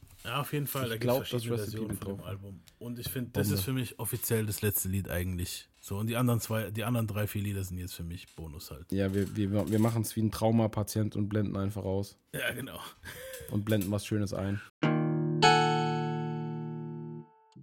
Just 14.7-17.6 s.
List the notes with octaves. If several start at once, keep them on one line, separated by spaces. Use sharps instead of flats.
A#2 D#3
A4 F#5 G#5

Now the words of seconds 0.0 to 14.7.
ja auf jeden Fall. Ich da gibt's glaub, dass verschiedene Recipe Versionen mit von dem drauf. Album. Und ich finde, das ist für mich offiziell das letzte Lied eigentlich. So, und die anderen zwei, die anderen drei, vier Lieder sind jetzt für mich Bonus halt. Ja, wir, wir, wir machen es wie ein Traumapatient und blenden einfach aus. Ja, genau. Und blenden was Schönes ein.